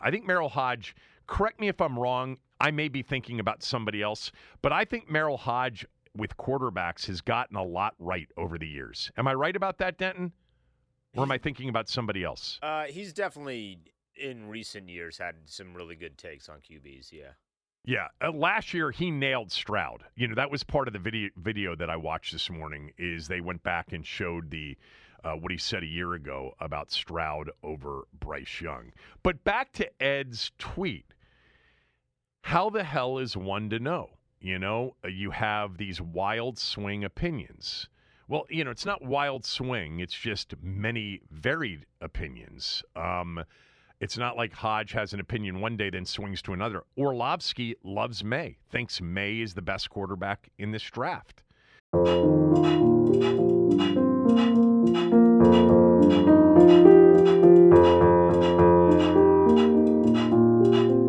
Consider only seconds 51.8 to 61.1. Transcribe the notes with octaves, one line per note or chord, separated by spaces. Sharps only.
F2
D#3
F4
A#2
G4
F3
G2
C4
A#3
A#3
F3
A#3
F2
F2
G2
D#4
F3
G4
F3
F3
F2
F2
F2
F2
D#4
G4
A#3
D#4
A#2
A#2
G4
C4